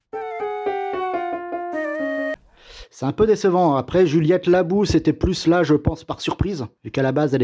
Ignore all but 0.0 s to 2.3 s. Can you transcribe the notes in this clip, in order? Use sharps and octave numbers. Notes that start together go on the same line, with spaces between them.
A4 G5
F#5
F5
G#4 F#5 G5
G4
F#4
F4
F4
F4
D#4 D#5
D5
C#4 D#5
C#4